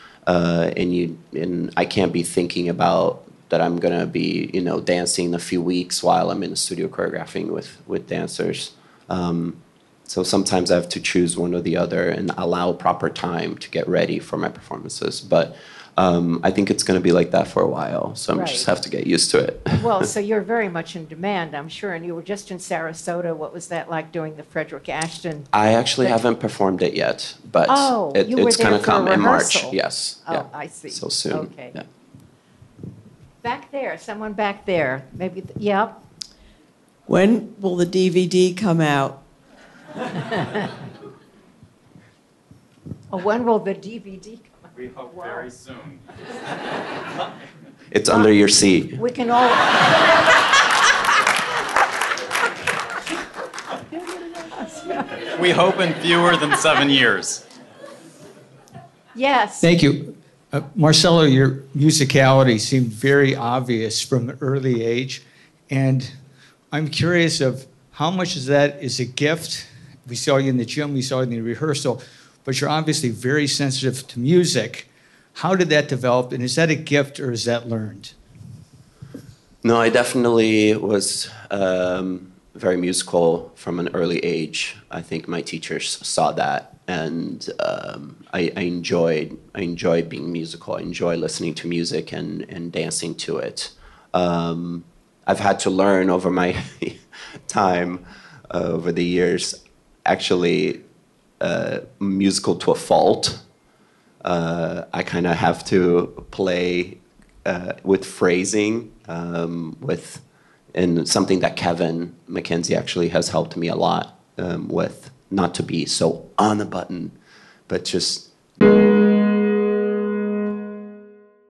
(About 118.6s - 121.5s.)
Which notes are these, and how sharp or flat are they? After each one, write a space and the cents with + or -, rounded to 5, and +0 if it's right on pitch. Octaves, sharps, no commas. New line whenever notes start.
G#3 +0 B3 -40